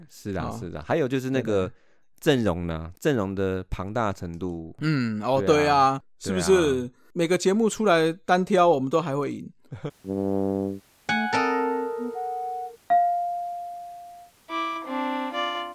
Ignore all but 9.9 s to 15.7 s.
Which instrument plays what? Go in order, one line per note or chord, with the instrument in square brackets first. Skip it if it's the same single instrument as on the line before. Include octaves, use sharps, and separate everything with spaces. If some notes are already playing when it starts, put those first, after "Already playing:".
[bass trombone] G2
[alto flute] A3 [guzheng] F#5 G#5
[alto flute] C4 [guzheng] A4 A#4 D#5
[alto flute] B3
F#5
[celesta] F5
[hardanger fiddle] E4 D6
C4 D4
F4 D5